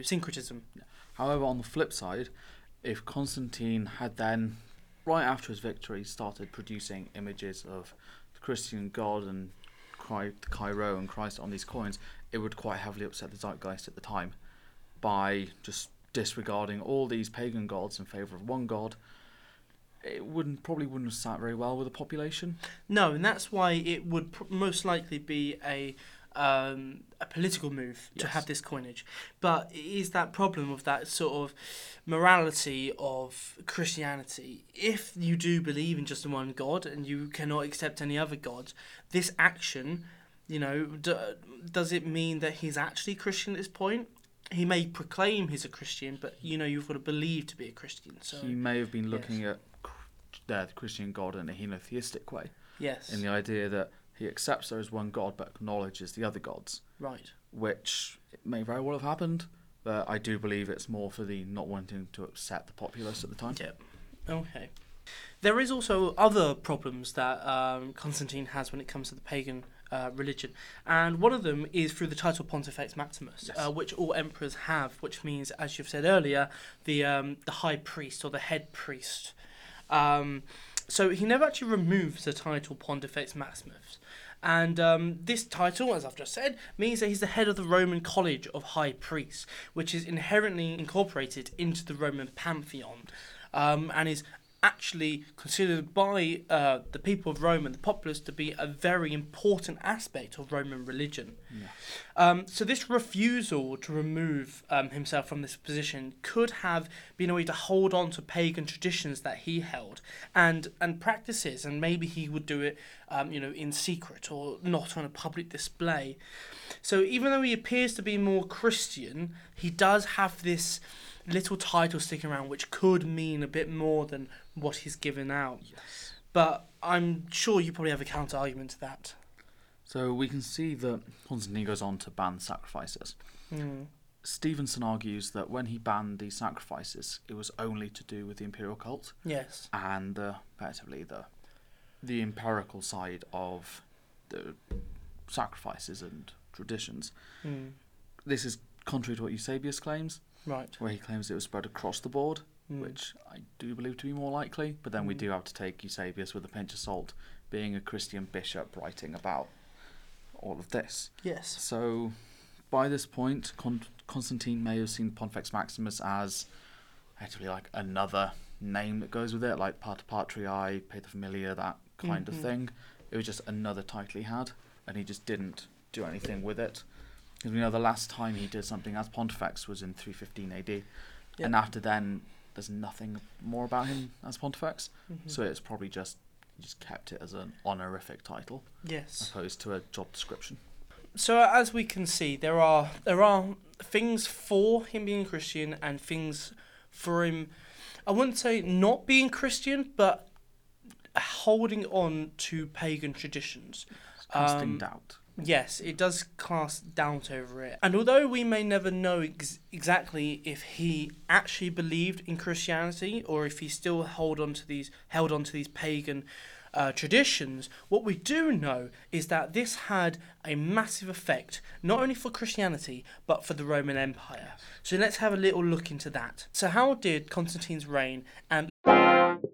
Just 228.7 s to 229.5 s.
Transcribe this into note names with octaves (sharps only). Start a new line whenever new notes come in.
C#2 G#2 F3 G#3 C4 F4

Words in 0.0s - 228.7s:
syncretism. However, on the flip side, if Constantine had then, right after his victory, started producing images of the Christian God and Chi Rho and Christ on these coins, it would quite heavily upset the zeitgeist at the time by just disregarding all these pagan gods in favor of one god. It wouldn't probably wouldn't have sat very well with the population. No, and that's why it would pr- most likely be a um, a political move to have this coinage. But it is that problem of that sort of morality of Christianity. If you do believe in just one God and you cannot accept any other gods, this action, you know, d- does it mean that he's actually Christian at this point? He may proclaim he's a Christian, but you know you've got to believe to be a Christian. So he may have been looking at cr- uh, the Christian God in a henotheistic way, yes, in the idea that he accepts there is one God but acknowledges the other gods. right. which may very well have happened, but I do believe it's more for the not wanting to upset the populace at the time. Yep. Okay. There is also other problems that um, Constantine has when it comes to the pagan uh, religion, and one of them is through the title Pontifex Maximus, Yes. uh, which all emperors have, which means, as you've said earlier, the um, the high priest or the head priest. Um, so he never actually removes the title Pontifex Maximus. And um, this title, as I've just said, means that he's the head of the Roman College of High Priests, which is inherently incorporated into the Roman pantheon, um, and is actually considered by uh, the people of Rome and the populace to be a very important aspect of Roman religion. Yeah. Um, so this refusal to remove um, himself from this position could have been a way to hold on to pagan traditions that he held and and practices, and maybe he would do it, um, you know, in secret or not on a public display. So even though he appears to be more Christian, he does have this little title sticking around, which could mean a bit more than what he's given out. Yes. But I'm sure you probably have a counter argument to that. So we can see that Constantine goes on to ban sacrifices. Mm. Stevenson argues that when he banned these sacrifices, it was only to do with the imperial cult Yes. and uh, effectively the the empirical side of the sacrifices and traditions. Mm. This is contrary to what Eusebius claims, Right. where he claims it was spread across the board. Mm. which I do believe to be more likely. But then we Mm. do have to take Eusebius with a pinch of salt, being a Christian bishop writing about all of this. Yes. So by this point, Con- Constantine may have seen Pontifex Maximus as actually like another name that goes with it, like Pater Patriae, Pater Familia, that kind Mhm. of thing. It was just another title he had, and he just didn't do anything with it. Because we know the last time he did something as Pontifex was in 315 AD, and after then, there's nothing more about him as Pontifex. Mhm. So it's probably just he just kept it as an honorific title yes. As opposed to a job description. So as we can see, there are there are things for him being Christian and things for him. I wouldn't say not being Christian, but holding on to pagan traditions. Casting Um, doubt. Yes, it does cast doubt over it. And although we may never know ex- exactly if he actually believed in Christianity or if he still held on to these held on to these pagan uh, traditions, what we do know is that this had a massive effect not only for Christianity but for the Roman Empire. So let's have a little look into that. So how did Constantine's reign and